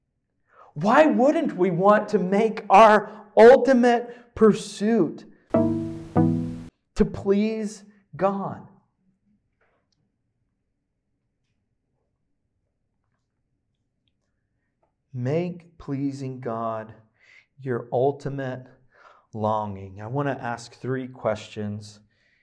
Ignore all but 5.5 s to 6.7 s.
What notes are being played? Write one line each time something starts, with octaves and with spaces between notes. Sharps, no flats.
G#2 D#3 A#3 E4
G#2 E3 B3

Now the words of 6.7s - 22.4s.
to please God? Make pleasing God your ultimate longing. I want to ask three questions